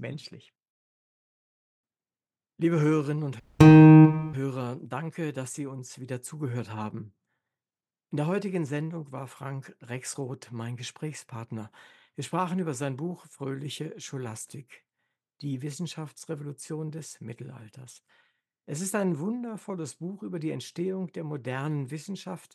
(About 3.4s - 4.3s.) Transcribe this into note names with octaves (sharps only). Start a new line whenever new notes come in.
D#3